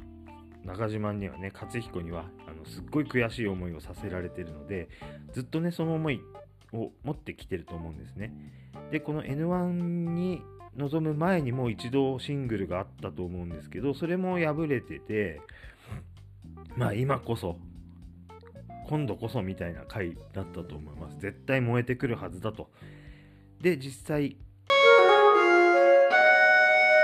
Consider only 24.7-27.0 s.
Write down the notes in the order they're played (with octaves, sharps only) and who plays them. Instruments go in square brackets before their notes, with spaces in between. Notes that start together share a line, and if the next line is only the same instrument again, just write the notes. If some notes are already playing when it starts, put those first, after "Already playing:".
Already playing: [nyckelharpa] C#5
[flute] A#4
F#4
G#4
[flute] F4 [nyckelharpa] F5
[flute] C#5
[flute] D#5 [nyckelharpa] F#5
[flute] D#5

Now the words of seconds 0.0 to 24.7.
中島にはね、勝彦にはあのすっごい悔しい思いをさせられてるので、ずっとね、その思いを持ってきてると思うんですね。で、この N1 に 臨む前にもう一度シングルがあったと思うんですけど、それも敗れてて、まあ今こそ、今度こそみたいな回だったと思います。絶対燃えてくるはずだと。で、実際、